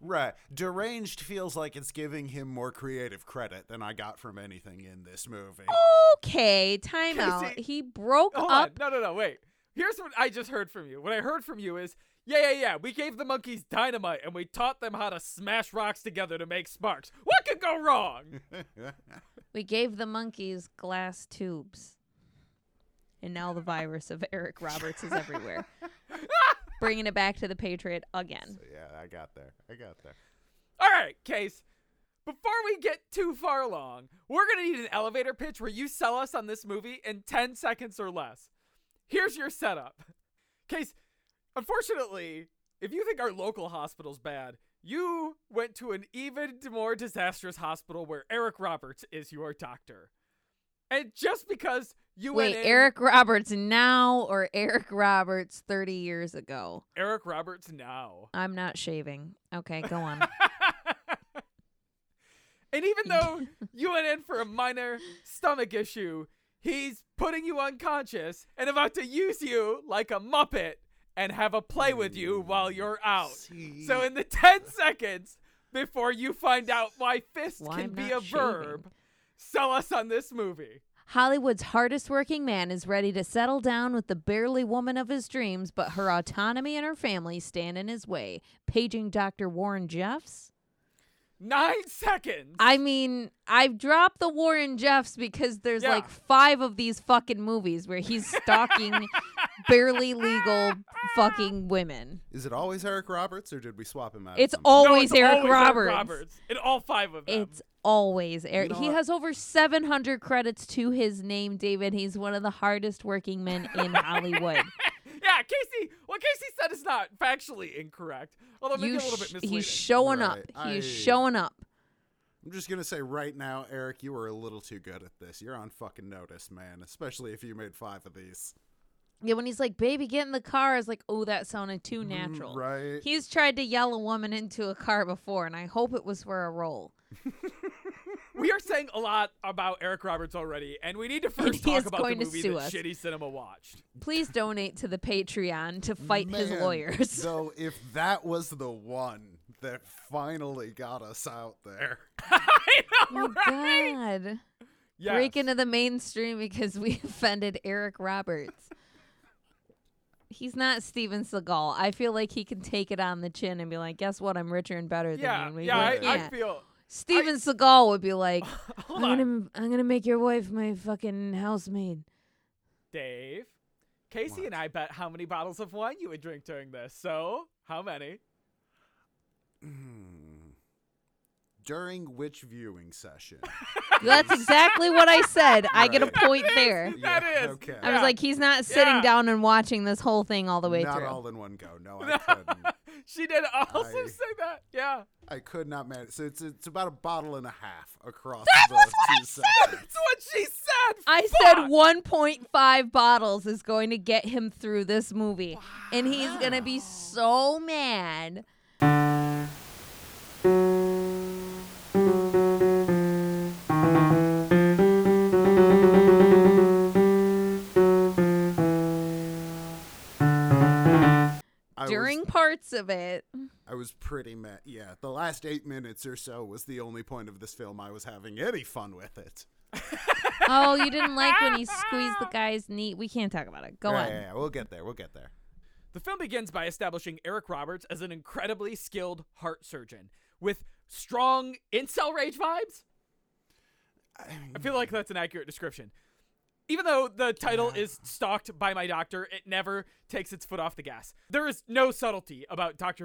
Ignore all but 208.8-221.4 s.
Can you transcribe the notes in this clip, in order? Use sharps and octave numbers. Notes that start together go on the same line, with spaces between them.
D3
F#3
G3
F#3
F#3
F#3
F3
D#3
E3
D#3
E3
F3
G3
G3
F#3
G3
F#3
G3
F#3
G3
F#3
G3
F#3
G3
F#3
G3
F#3
F3
E3
D3
C#3
D3
E3
D#3
D3